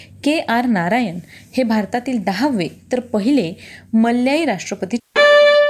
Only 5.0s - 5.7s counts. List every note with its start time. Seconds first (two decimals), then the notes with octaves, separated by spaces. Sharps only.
5.16 D5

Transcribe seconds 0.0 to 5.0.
के आर नारायण हे भारतातील दहावे तर पहिले मल्याई राष्ट्रपती